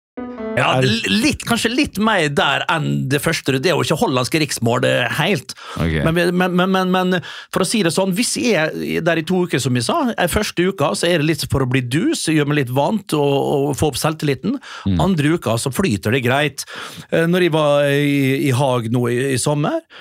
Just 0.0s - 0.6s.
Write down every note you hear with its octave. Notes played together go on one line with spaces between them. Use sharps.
B3
A3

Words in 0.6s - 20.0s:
Ja, Er, litt, kanskje litt mer der enn det første. Det er jo ikke hollandske riksmål det er helt. Okay. Men, men, men, men, for å si det sånn, hvis jeg er der i to uker, som jeg sa, første uka så er det litt for å bli dus, gjøre meg litt vant og, og få opp selvtilliten. Mm. Andre uka så flyter det greit. Eh, Når jeg var i, i Haag nå i, i sommer,